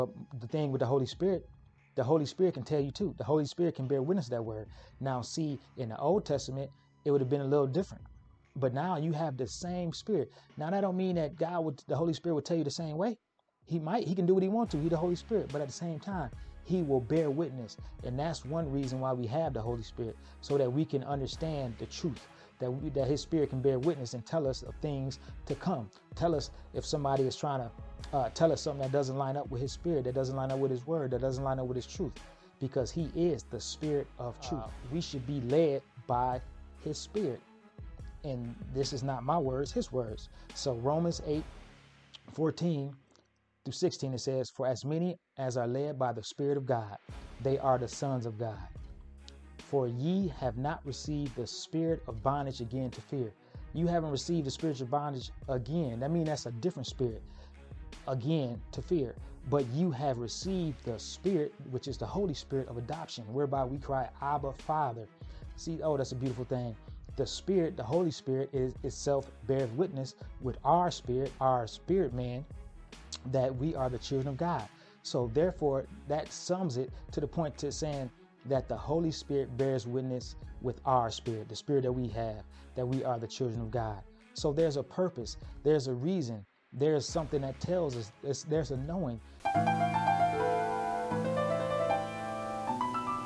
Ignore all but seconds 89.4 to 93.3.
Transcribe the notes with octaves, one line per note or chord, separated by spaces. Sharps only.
G5
A2 E3 F5
G5
F5
A5
G5
F5
A4
B4
A4
A2 E3 B4
C5
D5
E5
C5
D5
E5
G5
B2 A5
B5
E6
D6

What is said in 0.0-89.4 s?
But the thing with the Holy Spirit, the Holy Spirit can tell you too. The Holy Spirit can bear witness that word. Now, see, in the Old Testament, it would have been a little different. But now you have the same spirit. Now that don't mean that God would the Holy Spirit would tell you the same way. He might, he can do what he wants to. He the Holy Spirit, but at the same time, he will bear witness. And that's one reason why we have the Holy Spirit, so that we can understand the truth, that we, that his spirit can bear witness and tell us of things to come. Tell us if somebody is trying to uh, tell us something that doesn't line up with his spirit, that doesn't line up with his word, that doesn't line up with his truth. Because he is the spirit of truth. Wow. We should be led by his spirit and this is not my words, his words. So Romans 8, 14 through 16, it says, For as many as are led by the Spirit of God, they are the sons of God. For ye have not received the spirit of bondage again to fear. You haven't received the spiritual bondage again. That means that's a different spirit again to fear. But you have received the spirit, which is the Holy Spirit of adoption, whereby we cry, Abba, Father. See, oh, that's a beautiful thing the Spirit, the Holy Spirit, is itself bears witness with our spirit, our spirit man, that we are the children of God. So therefore, that sums it to the point to saying that the Holy Spirit bears witness with our spirit, the spirit that we have, that we are the children of God. So there's a purpose, there's a reason, there's something that tells us, there's a knowing